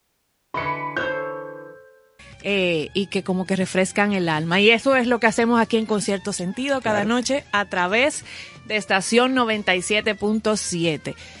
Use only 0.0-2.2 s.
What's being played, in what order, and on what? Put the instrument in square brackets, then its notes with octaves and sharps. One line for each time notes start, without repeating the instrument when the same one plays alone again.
[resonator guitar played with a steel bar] D3 E3 B4 [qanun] D#5 [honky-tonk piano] B5 C#7
[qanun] A4 C5 C#5 [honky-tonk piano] G6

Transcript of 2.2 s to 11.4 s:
eh, y que como que refrescan el alma. Y eso es lo que hacemos aquí en Concierto Sentido cada noche a través de estación 97.7.